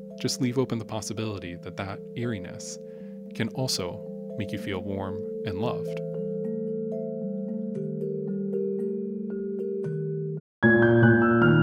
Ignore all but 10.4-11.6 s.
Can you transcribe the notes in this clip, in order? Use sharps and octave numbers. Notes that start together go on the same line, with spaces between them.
A#2 G#6
G6
A#2 F#6
E6
D#3 F6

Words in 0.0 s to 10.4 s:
just leave open the possibility that that eeriness can also make you feel warm and loved.